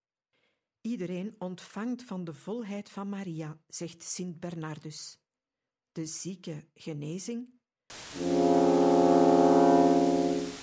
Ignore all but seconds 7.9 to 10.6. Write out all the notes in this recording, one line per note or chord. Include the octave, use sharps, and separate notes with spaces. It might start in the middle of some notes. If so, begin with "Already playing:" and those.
F2 C#3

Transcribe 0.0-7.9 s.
Iedereen ontvangt van de volheid van Maria, zegt Sint Bernardus, de zieke genezing,